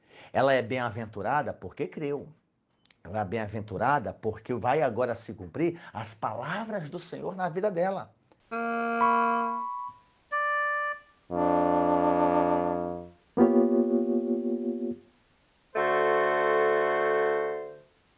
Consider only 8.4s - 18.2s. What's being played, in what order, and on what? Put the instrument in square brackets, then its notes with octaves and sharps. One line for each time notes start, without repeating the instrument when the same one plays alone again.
[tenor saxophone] A#3
[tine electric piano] B5 C#6
[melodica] D5
[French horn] F2 [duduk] D4
[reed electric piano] A#3 B3 F4 G4 C#5
[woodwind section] D3 A3 F#4 A4 C5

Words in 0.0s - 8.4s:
Ela é bem-aventurada porque creu. Ela é bem-aventurada porque vai agora se cumprir as palavras do Senhor na vida dela.